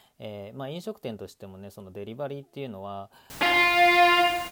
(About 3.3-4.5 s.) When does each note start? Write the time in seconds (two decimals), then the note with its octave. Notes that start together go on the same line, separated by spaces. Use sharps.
3.42 F4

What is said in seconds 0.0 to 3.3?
えー、まあ、飲食店としてもねそのデリバリーっていうのは、